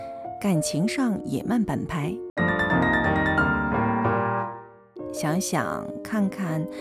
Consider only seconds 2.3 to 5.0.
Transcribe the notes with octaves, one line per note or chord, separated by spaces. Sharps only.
G2 F3 A3 D4 A#6
A6
A6
C2 C3 F3 A#3 D#4 A6
A#6
A6
F2 D#3 G3 A6
A#6
A6
D2 C3 G3 A#3 F6
A2 G3 A#3
A#2 G3 A#3